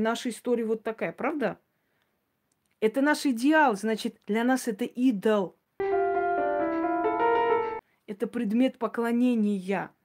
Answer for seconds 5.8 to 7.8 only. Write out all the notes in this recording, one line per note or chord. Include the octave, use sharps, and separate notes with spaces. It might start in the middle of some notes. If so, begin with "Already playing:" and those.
Already playing: G4
F4
F4
D4
E4
F4
A4
A#4
A#4
A4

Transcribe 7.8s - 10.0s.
это предмет поклонения,